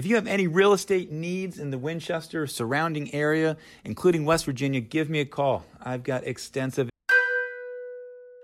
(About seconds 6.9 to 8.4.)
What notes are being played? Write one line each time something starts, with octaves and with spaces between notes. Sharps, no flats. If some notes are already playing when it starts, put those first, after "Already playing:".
B4 G6